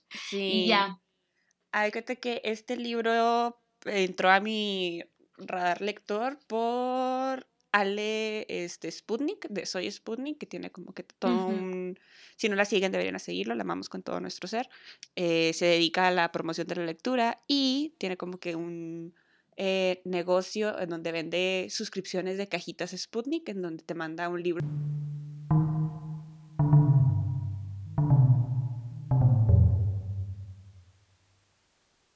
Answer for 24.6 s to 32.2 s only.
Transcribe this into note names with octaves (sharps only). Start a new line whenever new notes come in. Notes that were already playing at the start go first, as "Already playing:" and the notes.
Already playing: D3
D#3
D3
D3
C3
G2
D#3
D3
C3
A#2
D#3
D3
C3
A#2
A2
F2
G2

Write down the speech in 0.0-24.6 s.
Sí. Y ya. Hay cuenta que este libro entró a mi radar lector por Ale este, Sputnik, de Soy Sputnik, que tiene como que todo un... Si no la siguen, deberían seguirlo, la amamos con todo nuestro ser. Eh, se dedica a la promoción de la lectura y tiene como que un eh, negocio en donde vende suscripciones de cajitas Sputnik, en donde te manda un libro